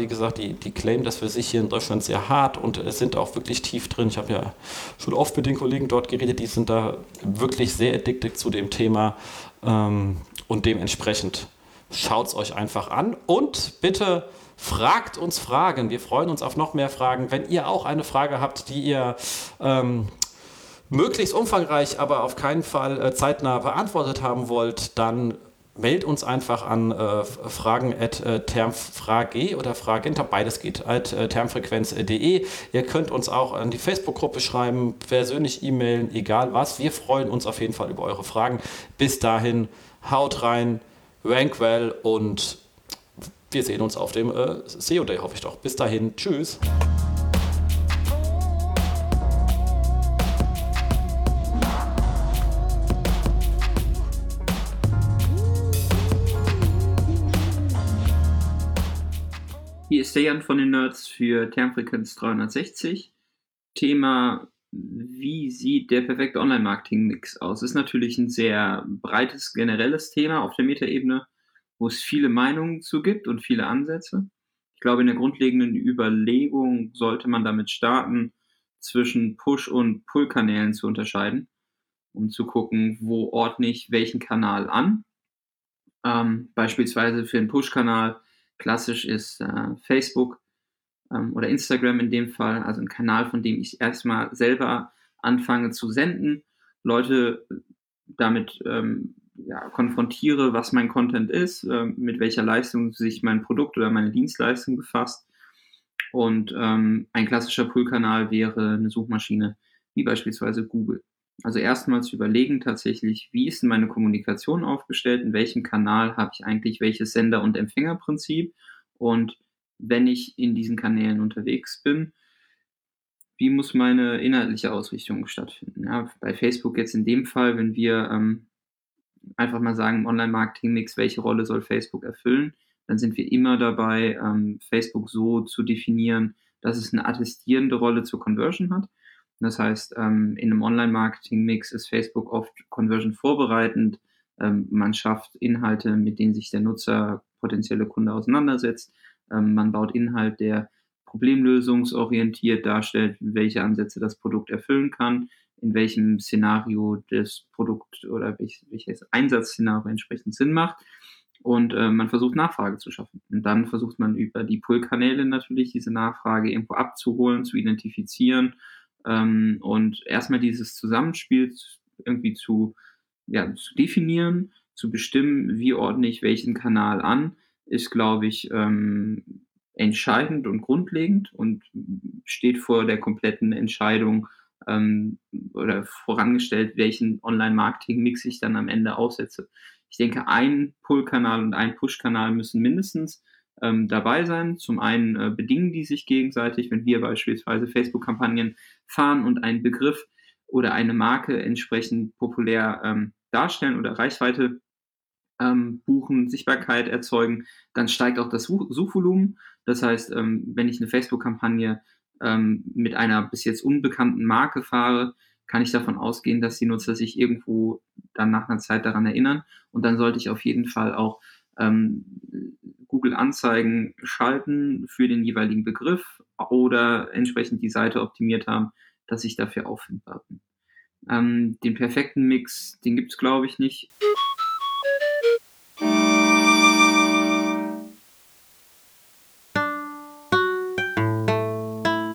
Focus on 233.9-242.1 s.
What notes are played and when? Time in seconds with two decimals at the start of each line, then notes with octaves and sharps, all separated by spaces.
234.01 G#4
234.16 C#6
234.38 E6
234.60 C#6
234.84 C#5
235.00 D5
235.22 A#4
235.82 G3 A3 D#4 D6
239.56 D4
240.32 F#4
240.78 G5
240.97 A2
241.28 A3
241.85 E4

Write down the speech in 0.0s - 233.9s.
Wie gesagt, die, die claimen das für sich hier in Deutschland sehr hart und äh, sind auch wirklich tief drin. Ich habe ja schon oft mit den Kollegen dort geredet, die sind da wirklich sehr addicted zu dem Thema ähm, und dementsprechend schaut es euch einfach an und bitte fragt uns Fragen. Wir freuen uns auf noch mehr Fragen. Wenn ihr auch eine Frage habt, die ihr ähm, möglichst umfangreich, aber auf keinen Fall äh, zeitnah beantwortet haben wollt, dann Meld uns einfach an äh, fragen at äh, termfrage oder fragen, beides geht, at äh, termfrequenz.de. Ihr könnt uns auch an die Facebook-Gruppe schreiben, persönlich e-mailen, egal was. Wir freuen uns auf jeden Fall über eure Fragen. Bis dahin, haut rein, rank well und wir sehen uns auf dem äh, SEO Day, hoffe ich doch. Bis dahin, tschüss. Jan von den Nerds für Termfrequenz 360. Thema, wie sieht der perfekte Online-Marketing-Mix aus? Ist natürlich ein sehr breites, generelles Thema auf der Metaebene, wo es viele Meinungen zu gibt und viele Ansätze. Ich glaube, in der grundlegenden Überlegung sollte man damit starten, zwischen Push- und Pull-Kanälen zu unterscheiden, um zu gucken, wo ordne ich welchen Kanal an. Ähm, beispielsweise für einen Push-Kanal Klassisch ist äh, Facebook ähm, oder Instagram in dem Fall, also ein Kanal, von dem ich erstmal selber anfange zu senden, Leute damit ähm, ja, konfrontiere, was mein Content ist, äh, mit welcher Leistung sich mein Produkt oder meine Dienstleistung befasst. Und ähm, ein klassischer Pull-Kanal wäre eine Suchmaschine wie beispielsweise Google. Also erstmal zu überlegen tatsächlich, wie ist denn meine Kommunikation aufgestellt, in welchem Kanal habe ich eigentlich welches Sender- und Empfängerprinzip und wenn ich in diesen Kanälen unterwegs bin, wie muss meine inhaltliche Ausrichtung stattfinden? Ja, bei Facebook jetzt in dem Fall, wenn wir ähm, einfach mal sagen, Online-Marketing-Mix, welche Rolle soll Facebook erfüllen, dann sind wir immer dabei, ähm, Facebook so zu definieren, dass es eine attestierende Rolle zur Conversion hat. Das heißt, ähm, in einem Online-Marketing-Mix ist Facebook oft Conversion vorbereitend. Ähm, man schafft Inhalte, mit denen sich der Nutzer, potenzielle Kunde auseinandersetzt. Ähm, man baut Inhalt, der problemlösungsorientiert darstellt, welche Ansätze das Produkt erfüllen kann, in welchem Szenario das Produkt oder welches, welches Einsatzszenario entsprechend Sinn macht. Und äh, man versucht Nachfrage zu schaffen. Und dann versucht man über die Pull-Kanäle natürlich diese Nachfrage irgendwo abzuholen, zu identifizieren ähm, und erstmal dieses Zusammenspiel irgendwie zu, ja, zu definieren, zu bestimmen, wie ordne ich welchen Kanal an, ist, glaube ich, ähm, entscheidend und grundlegend und steht vor der kompletten Entscheidung ähm, oder vorangestellt, welchen Online-Marketing-Mix ich dann am Ende aussetze. Ich denke, ein Pull-Kanal und ein Push-Kanal müssen mindestens ähm, dabei sein. Zum einen äh, bedingen die sich gegenseitig, wenn wir beispielsweise Facebook-Kampagnen fahren und einen Begriff oder eine Marke entsprechend populär ähm, darstellen oder Reichweite ähm, buchen, Sichtbarkeit erzeugen, dann steigt auch das Suchvolumen. Das heißt, ähm, wenn ich eine Facebook-Kampagne ähm, mit einer bis jetzt unbekannten Marke fahre, kann ich davon ausgehen, dass die Nutzer sich irgendwo dann nach einer Zeit daran erinnern. Und dann sollte ich auf jeden Fall auch ähm, Google Anzeigen schalten für den jeweiligen Begriff oder entsprechend die Seite optimiert haben, dass sich dafür auffindbar bin. Ähm, den perfekten Mix, den gibt es, glaube ich, nicht.